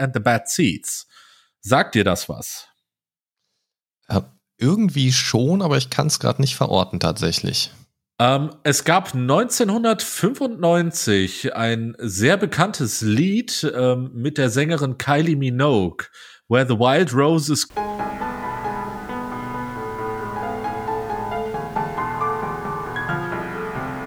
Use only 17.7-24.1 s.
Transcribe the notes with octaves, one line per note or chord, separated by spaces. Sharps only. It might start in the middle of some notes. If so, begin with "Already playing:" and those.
G#3 G#5
C2 G#5
B3 A5
B2 B5
G#3 G#5
C2
B3
B2
B3
A2
A2
G#3
G#5
B3 F5
A2 G#5
A2 A5
G#3 G#5
A3 F5
E2 G#5
E2 A5
B2 C6
A3 D6
E2
E2
B2
G#6
F3 F6
C2
A3
C3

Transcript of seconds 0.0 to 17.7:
and the Bad Seeds. Sagt dir das was? Irgendwie schon, aber ich kann es gerade nicht verorten tatsächlich. Ähm, es gab 1995 ein sehr bekanntes Lied ähm, mit der Sängerin Kylie Minogue, Where the Wild Roses